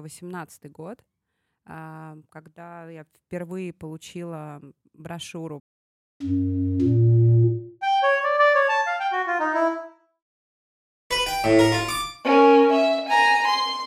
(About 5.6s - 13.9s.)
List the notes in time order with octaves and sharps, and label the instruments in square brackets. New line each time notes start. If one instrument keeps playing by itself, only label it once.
[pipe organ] F#2
A#2
[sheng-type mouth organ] G5
C#5
D5
D5
C#5
A5
F5
G5
F#4
F4
D#4
E4
[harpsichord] B4
G5
A2
A#4
F4
D6
[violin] C#4 A#4
E5
G#5 A#5
C6